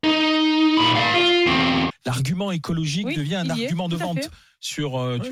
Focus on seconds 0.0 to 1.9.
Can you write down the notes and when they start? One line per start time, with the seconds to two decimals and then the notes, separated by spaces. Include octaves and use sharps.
0.04 D#4
0.77 A#2 B5
0.96 D5 F5
1.14 F4
1.46 E2 C4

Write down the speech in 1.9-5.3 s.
l'argument écologique Oui, devient un est, argument de vente fait. sur tu Oui.